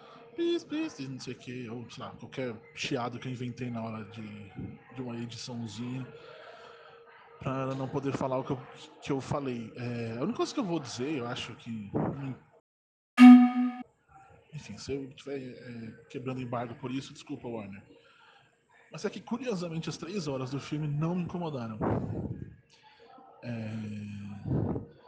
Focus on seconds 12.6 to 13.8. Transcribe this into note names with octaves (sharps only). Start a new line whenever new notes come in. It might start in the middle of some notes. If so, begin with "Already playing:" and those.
B3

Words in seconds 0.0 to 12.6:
pis, pis, não sei o que, ou sei lá, qualquer chiado que eu inventei na hora de, de uma ediçãozinha para não poder falar o que eu, que eu falei. É, a única coisa que eu vou dizer, eu acho que